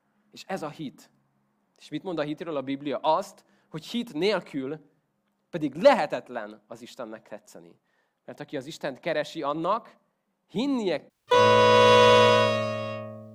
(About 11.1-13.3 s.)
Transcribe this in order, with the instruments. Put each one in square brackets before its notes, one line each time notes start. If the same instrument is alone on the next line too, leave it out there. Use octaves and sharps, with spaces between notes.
[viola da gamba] A2 C#5 D#5 [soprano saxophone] B4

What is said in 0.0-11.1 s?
És ez a hit. És mit mond a hitről a Biblia? Azt, hogy hit nélkül pedig lehetetlen az Istennek tetszeni. Mert aki az Istent keresi, annak hinnie